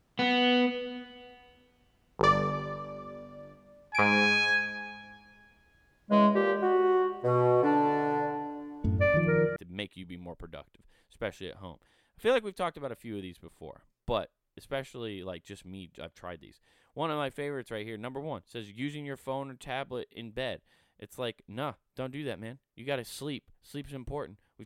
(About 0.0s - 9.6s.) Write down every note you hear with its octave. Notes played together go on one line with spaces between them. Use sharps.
B3
G1 D5
G#2 G#5 D7
C#3 E3 G#3
A#2 G4
F#4
B2
D3 D4
F#2 A2 A3
D5
D#3 F3
A#4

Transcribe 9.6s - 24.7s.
to make you be more productive, especially at home. I feel like we've talked about a few of these before, but especially like just me, I've tried these. One of my favorites right here, number 1, says using your phone or tablet in bed. It's like, nah, don't do that, man. You got to sleep. Sleep's important. We